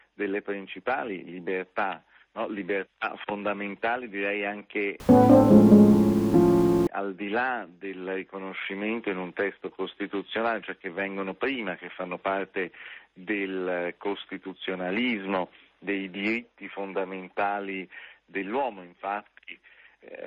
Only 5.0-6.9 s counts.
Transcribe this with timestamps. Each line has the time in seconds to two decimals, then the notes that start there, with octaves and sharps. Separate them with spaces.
5.09 A2 B3 C#4
5.29 C4 D4
5.50 F3 G#3 A3 C#4
5.71 G#3
5.92 A2
6.33 F3 A3 C#4